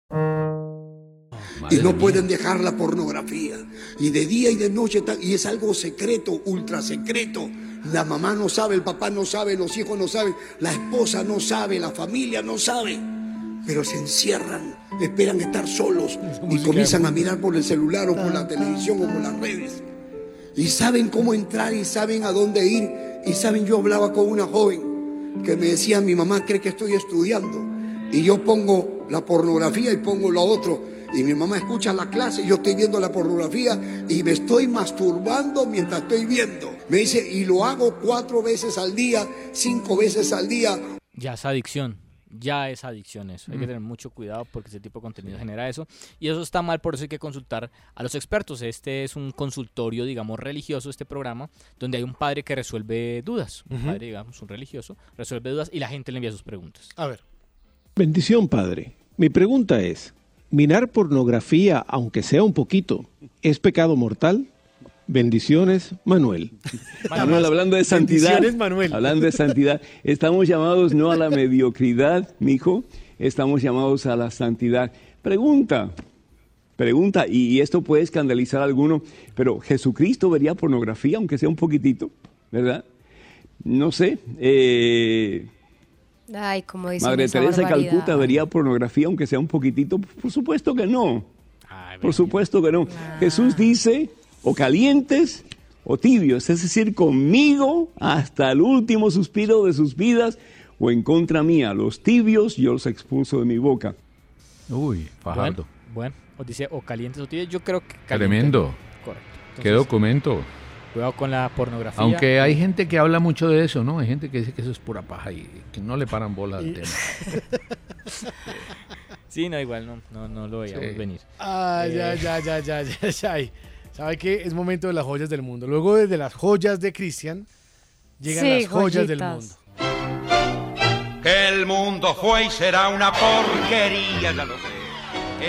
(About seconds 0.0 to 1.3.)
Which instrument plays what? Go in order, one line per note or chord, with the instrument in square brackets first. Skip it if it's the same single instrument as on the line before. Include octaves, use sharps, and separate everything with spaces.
[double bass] D#3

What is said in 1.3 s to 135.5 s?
y no mía. pueden dejar la pornografía. Y de día y de noche, y es algo secreto, ultra secreto. La mamá no sabe, el papá no sabe, los hijos no saben, la esposa no sabe, la familia no sabe. Pero se encierran, esperan estar solos y comienzan a mirar por el celular o por la televisión o por las redes. Y saben cómo entrar y saben a dónde ir. Y saben, yo hablaba con una joven que me decía, mi mamá cree que estoy estudiando. Y yo pongo la pornografía y pongo lo otro. Y mi mamá escucha la clase y yo estoy viendo la pornografía y me estoy masturbando mientras estoy viendo. Me dice, y lo hago cuatro veces al día, cinco veces al día. Ya es adicción. Ya es adicción eso. Hay que Mm. tener mucho cuidado porque ese tipo de contenido genera eso. Y eso está mal, por eso hay que consultar a los expertos. Este es un consultorio, digamos, religioso, este programa, donde hay un padre que resuelve dudas. Un padre, digamos, un religioso, resuelve dudas y la gente le envía sus preguntas. A ver. Bendición, Padre. Mi pregunta es, ¿mirar pornografía, aunque sea un poquito, es pecado mortal? Bendiciones, Manuel. Manuel, hablando de santidad. Bendiciones, Manuel. Hablando de santidad, estamos llamados no a la mediocridad, mijo, estamos llamados a la santidad. Pregunta, pregunta, y, y esto puede escandalizar a alguno, pero Jesucristo vería pornografía, aunque sea un poquitito, ¿verdad? No sé. eh, Ay, como dice Madre Teresa de Calcuta vería pornografía, aunque sea un poquitito. Por supuesto que no. Por supuesto que no. Jesús dice, o calientes o tibios, es decir, conmigo hasta el último suspiro de sus vidas, o en contra mía. Los tibios yo los expulso de mi boca. Uy, Fajardo. Bueno, bueno, os dice o calientes o tibios. Yo creo que calientes. Tremendo. Correcto. ¿Qué Entonces, documento? Cuidado con la pornografía. Aunque hay gente que habla mucho de eso, ¿no? Hay gente que dice que eso es pura paja y que no le paran bola al tema. Sí, no, igual no, no, no lo veíamos Sí. venir. Ah, Eh, ya, ya, ya, ya, ya, ya. ¿Sabe qué? Es momento de las joyas del mundo. Luego desde las joyas de Cristian, llegan Sí, las joyas del mundo. Que el mundo fue y será una porquería, ya lo sé.